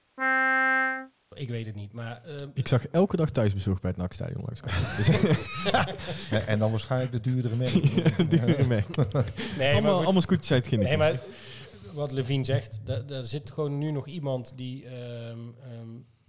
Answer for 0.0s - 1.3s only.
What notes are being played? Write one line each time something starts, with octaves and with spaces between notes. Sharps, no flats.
C4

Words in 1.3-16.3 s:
Ik weet het niet. Maar eh, Ik zag elke dag thuisbezorgd bij het NAC-stadion langskomen. Dus Ja, en dan waarschijnlijk de duurdere merk. die mee. nee, allemaal, maar goed. allemaal scootjes uit het nee, maar wat Levine zegt, daar, daar zit gewoon nu nog iemand die ehm, ehm,